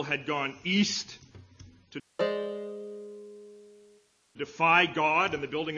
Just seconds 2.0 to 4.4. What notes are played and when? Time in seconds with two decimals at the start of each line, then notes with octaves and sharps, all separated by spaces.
2.19 G#3 C5 D5